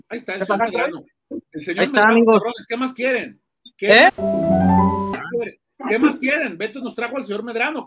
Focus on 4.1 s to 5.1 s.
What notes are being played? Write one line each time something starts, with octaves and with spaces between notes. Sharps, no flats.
G3 E5
E3
E5
F#2 F#5
F#2 G5
A5
G3 B5
G3